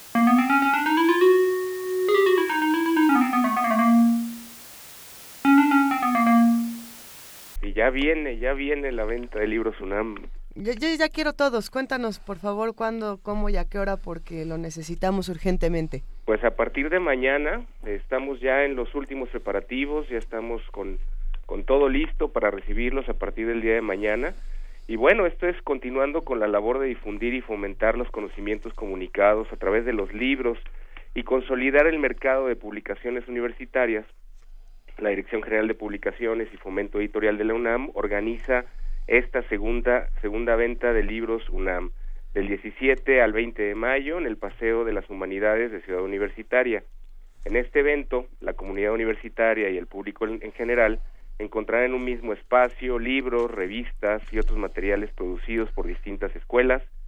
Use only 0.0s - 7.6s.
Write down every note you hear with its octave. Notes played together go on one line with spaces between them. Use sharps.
A#3
B3
C4
C#4
C#4
D4
D#4
E4
F4
F#4
G#4
G4
F#4
E4
D#4
D#4
E4
E4
D#4
C#4
B3
C4
B3
A3
B3
A#3
A3
A#3
C#4
D4
C#4
C4
B3
A#3
A#3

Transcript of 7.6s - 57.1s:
Y ya viene, ya viene la venta de libros UNAM. Yo, yo ya quiero todos. Cuéntanos, por favor, cuándo, cómo y a qué hora, porque lo necesitamos urgentemente. Pues a partir de mañana estamos ya en los últimos preparativos, ya estamos con, con todo listo para recibirlos a partir del día de mañana. Y bueno, esto es continuando con la labor de difundir y fomentar los conocimientos comunicados a través de los libros y consolidar el mercado de publicaciones universitarias. La Dirección General de Publicaciones y Fomento Editorial de la UNAM organiza esta segunda, segunda venta de libros UNAM, del 17 al 20 de mayo en el Paseo de las Humanidades de Ciudad Universitaria. En este evento, la comunidad universitaria y el público en, en general encontrarán en un mismo espacio libros, revistas y otros materiales producidos por distintas escuelas,